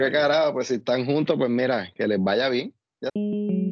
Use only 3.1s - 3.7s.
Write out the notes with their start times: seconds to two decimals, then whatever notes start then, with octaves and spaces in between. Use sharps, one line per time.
3.16 G#3
3.33 G#3
3.49 F#3